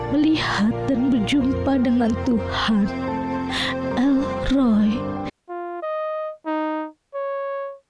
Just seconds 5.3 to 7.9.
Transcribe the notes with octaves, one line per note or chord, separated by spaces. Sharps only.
F4
D#5
D#4
C#5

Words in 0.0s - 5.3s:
melihat dan berjumpa dengan Tuhan. Elroy,